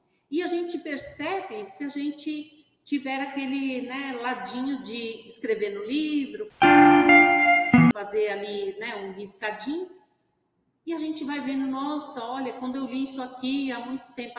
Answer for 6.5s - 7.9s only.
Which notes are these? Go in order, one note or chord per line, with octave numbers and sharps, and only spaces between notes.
D4 F4 G5
F5
E3 B3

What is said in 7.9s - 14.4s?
fazer ali né, um riscadinho, e a gente vai vendo, nossa, olha, quando eu li isso aqui há muito tempo